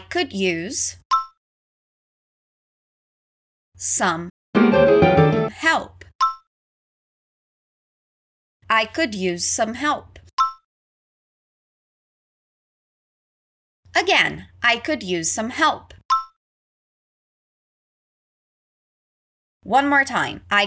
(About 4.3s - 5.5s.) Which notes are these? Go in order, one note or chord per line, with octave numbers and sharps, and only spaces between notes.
G#3 A#3 B3 F#4 G4 A#4
D#2 G4 C5 C#5 A5
E4 G#4
F3 F#3 C#4 F4 B4 G5
D#3 D4 A4
A3 A4